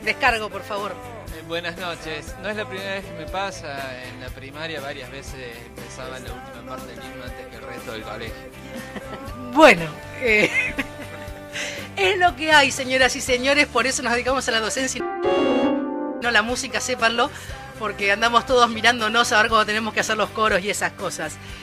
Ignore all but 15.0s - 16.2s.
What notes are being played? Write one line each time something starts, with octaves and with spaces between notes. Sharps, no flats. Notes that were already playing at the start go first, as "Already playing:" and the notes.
Already playing: F4 G4
F#4 G#4 C#5
C#4 D#4
C4
B3 C#4
C4 D4